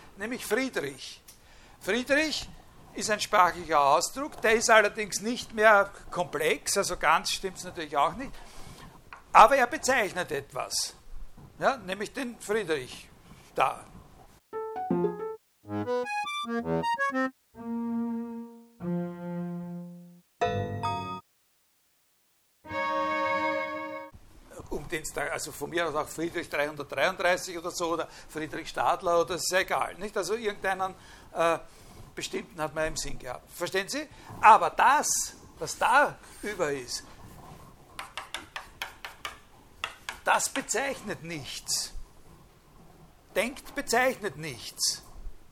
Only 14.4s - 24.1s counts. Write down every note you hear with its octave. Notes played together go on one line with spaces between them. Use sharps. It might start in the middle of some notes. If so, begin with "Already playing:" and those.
A4
F#5
F3
G#4
A4
G#2
B3
G#5
D6
A#3
E2
A#5
C#5
C4
A#3
F3
G1 G#2 A4 B4 F5
F#2 A#5 D#6
D#4 C#5